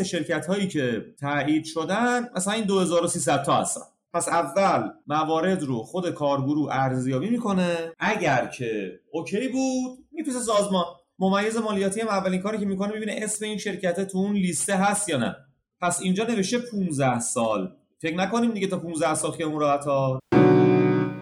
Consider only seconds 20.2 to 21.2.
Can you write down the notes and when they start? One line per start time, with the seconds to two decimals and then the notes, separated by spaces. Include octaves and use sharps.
20.32 B2 D3 D#3 F#3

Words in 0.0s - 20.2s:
شرکت هایی که تایید شدن مثلا این 2300 تا هستن. پس اول موارد رو خود کارگروه ارزیابی می‌کنه. اگر که اوکی بود میفرسته سازمان. ممیز مالیاتی هم اولین کاری که می‌کنه می‌بینه اسم این شرکت تو اون لیسته هست یا نه. پس اینجا نوشته 15 سال. فکر نکنیم دیگه تا 15 سال خیلی راحت ها.